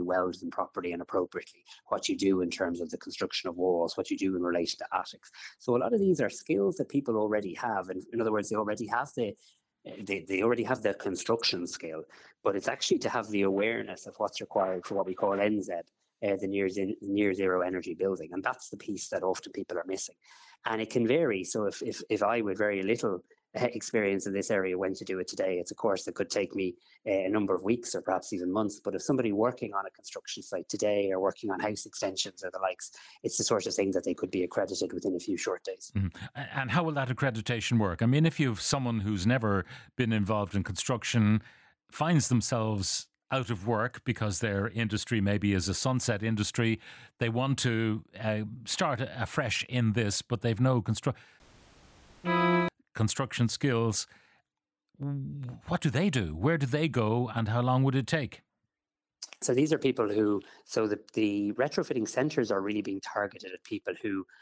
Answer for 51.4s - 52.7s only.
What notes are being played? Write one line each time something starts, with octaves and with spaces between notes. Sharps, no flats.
F3 E4 D#6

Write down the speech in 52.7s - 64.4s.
construction skills what do they do? Where do they go, and how long would it take? So these are people who, so the, the retrofitting centres are really being targeted at people who